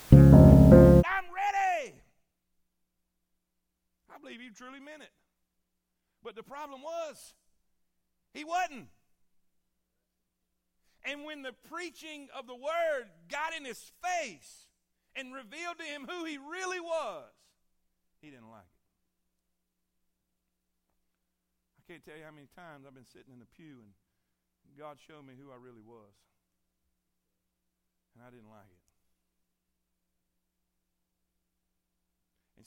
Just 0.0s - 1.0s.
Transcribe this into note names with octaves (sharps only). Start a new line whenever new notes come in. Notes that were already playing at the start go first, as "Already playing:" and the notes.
C#2 C#3 F3
F1
F1
F3